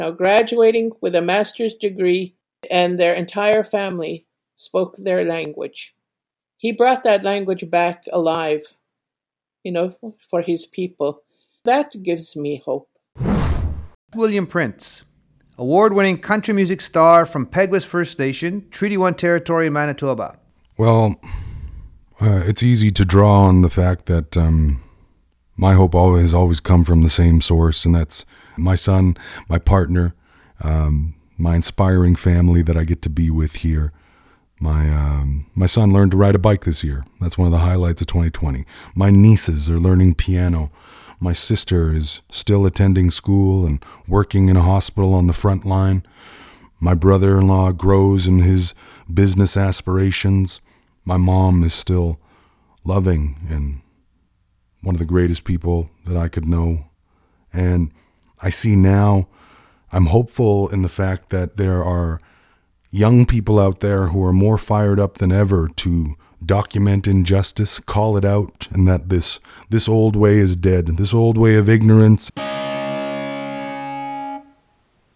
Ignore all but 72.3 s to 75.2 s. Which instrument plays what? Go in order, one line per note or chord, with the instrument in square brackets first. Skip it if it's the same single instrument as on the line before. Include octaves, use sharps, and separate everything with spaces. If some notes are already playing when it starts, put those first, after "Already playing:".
[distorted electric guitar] C#4 D#5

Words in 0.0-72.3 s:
now graduating with a master's degree, and their entire family spoke their language. He brought that language back alive, you know, for his people. That gives me hope. William Prince, award winning country music star from Peguis First Nation, Treaty 1 territory Manitoba. Well, uh, it's easy to draw on the fact that um, my hope always has always come from the same source, and that's my son, my partner, um, my inspiring family that I get to be with here. My um, my son learned to ride a bike this year. That's one of the highlights of 2020. My nieces are learning piano. My sister is still attending school and working in a hospital on the front line. My brother-in-law grows in his business aspirations. My mom is still loving and one of the greatest people that I could know. And I see now, I'm hopeful in the fact that there are young people out there who are more fired up than ever to document injustice, call it out, and that this this old way is dead. This old way of ignorance